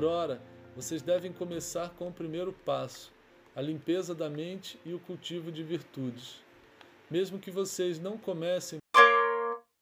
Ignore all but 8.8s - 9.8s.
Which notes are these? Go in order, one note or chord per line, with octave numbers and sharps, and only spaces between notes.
A#3 C#5 C6 D6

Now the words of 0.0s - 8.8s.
ora, vocês devem começar com o primeiro passo, a limpeza da mente e o cultivo de virtudes. Mesmo que vocês não comecem